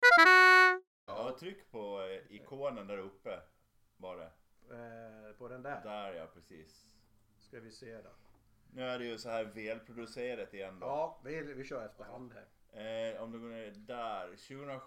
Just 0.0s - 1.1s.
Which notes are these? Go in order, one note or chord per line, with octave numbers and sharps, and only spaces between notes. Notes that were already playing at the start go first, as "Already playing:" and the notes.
B4
F5
E4
F#4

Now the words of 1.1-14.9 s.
Ja, tryck på eh, ikonen där uppe. Var det. Eh, på den där. Där ja, precis. Ska vi se då. Nu är det ju så här välproducerat igen då. Ja, vi, vi kör efterhand här. Eh, om du går ner där.